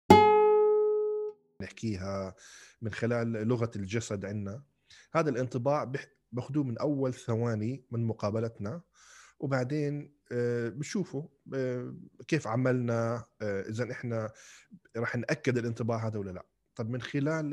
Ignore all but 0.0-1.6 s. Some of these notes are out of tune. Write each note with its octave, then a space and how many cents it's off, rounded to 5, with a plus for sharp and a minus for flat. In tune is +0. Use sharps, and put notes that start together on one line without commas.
G#4 +35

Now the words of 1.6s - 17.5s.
بنحكيها من خلال لغة الجسد عندنا هذا الانطباع باخذوه من أول ثواني من مقابلتنا. وبعدين آه، بشوفوا آه، كيف عملنا إذا إحنا رح نأكد الانطباع هذا ولا لا. طب من خلال